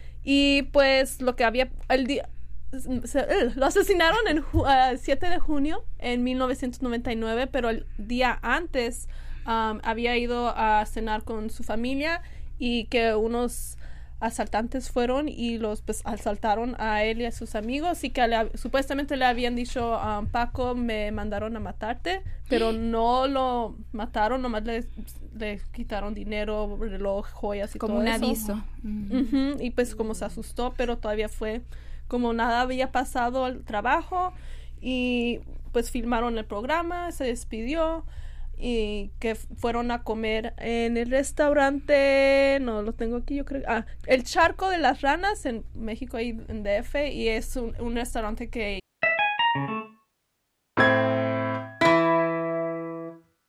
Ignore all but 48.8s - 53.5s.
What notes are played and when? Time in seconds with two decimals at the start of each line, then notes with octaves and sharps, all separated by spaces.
49.03 E5
49.19 G#5
49.39 A#5
49.55 C#3
49.68 A3
50.77 A2 C4 G#6
51.81 E3 E4 B6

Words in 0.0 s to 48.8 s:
Y pues lo que había, el día, eh, lo asesinaron el 7 de junio en 1999, pero el día antes había ido a cenar con su familia y que unos asaltantes fueron y los pues asaltaron a él y a sus amigos y que le- supuestamente le habían dicho um, Paco me mandaron a matarte pero no lo mataron nomás le, le quitaron dinero reloj joyas y Como todo un eso. aviso. Ujú, y pues como se asustó, pero todavía fue como nada había pasado al trabajo y pues filmaron el programa, se despidió y que fueron a comer en el restaurante, no lo tengo aquí, yo creo, ah, el Charco de las Ranas en México ahí en DF y es un, restaurante que